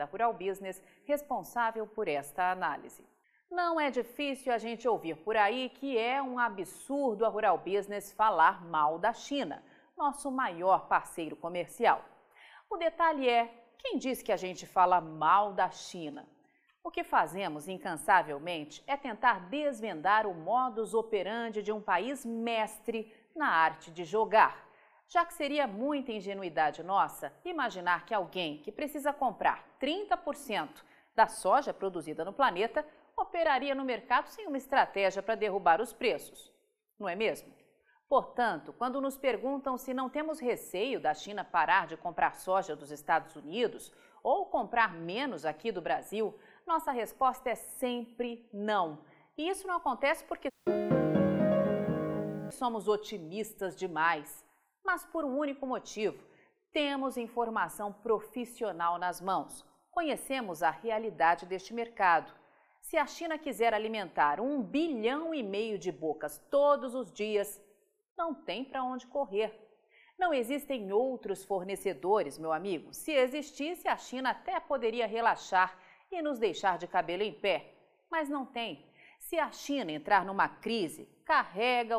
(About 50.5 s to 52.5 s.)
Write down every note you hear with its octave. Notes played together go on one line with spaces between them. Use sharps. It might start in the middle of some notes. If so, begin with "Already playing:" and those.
G#3 F4
D#3 C5
G2 C#5
G2 D#5
C#5
G#3 D#5
D#3
G#3